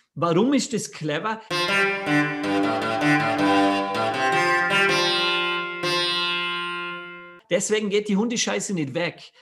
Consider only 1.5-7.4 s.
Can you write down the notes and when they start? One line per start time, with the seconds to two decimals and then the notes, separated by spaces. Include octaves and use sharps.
1.51 F3
1.68 G3
2.06 D3
2.43 G2
2.63 A2
2.82 A2
3.01 D3
3.20 A2
3.38 G2
3.94 A2
4.14 C3
4.32 F3
4.70 G3
4.89 F3
5.83 F3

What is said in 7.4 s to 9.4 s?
Deswegen geht die Hundescheiße nicht weg.